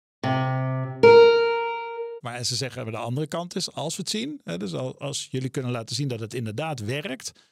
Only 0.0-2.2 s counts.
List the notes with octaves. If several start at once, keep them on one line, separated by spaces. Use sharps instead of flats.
C3
A#4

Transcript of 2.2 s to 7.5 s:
Maar ze zeggen de andere kant is, als we het zien, dus al- als jullie kunnen laten zien dat het inderdaad werkt,